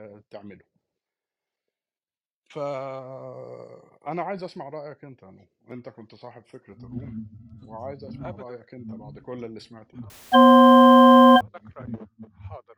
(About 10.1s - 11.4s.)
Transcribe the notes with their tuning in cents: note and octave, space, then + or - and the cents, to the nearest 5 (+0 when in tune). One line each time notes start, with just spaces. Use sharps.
B3 +0 C5 +25 C6 -5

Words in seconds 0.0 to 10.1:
تعمله. فأنا عايز أسمع رأيك أنت نو أنت كنت صاحب فكرة الروم وعايز أسمع ابدا. رأيك أنت بعد كل اللي سمعته.